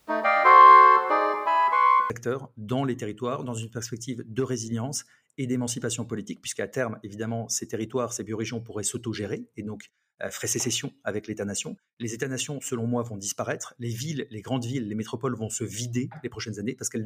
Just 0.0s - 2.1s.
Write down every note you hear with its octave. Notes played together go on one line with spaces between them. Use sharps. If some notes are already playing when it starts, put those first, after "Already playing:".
A3 D#4
D5 D#5 F5 G5
F#4 A4 C5 C6
D#4 G#4 D5
E5 G#5 B5
B4 C6 C#6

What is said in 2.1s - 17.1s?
acteurs dans les territoires dans une perspective de résilience et d'émancipation politique puisqu'à terme évidemment ces territoires, ces biorégions pourraient s'autogérer et donc euh, ferait sécession avec l'État-nation. Les États-nations, selon moi, vont disparaître. Les villes, les grandes villes, les métropoles vont se vider les prochaines années parce qu'elles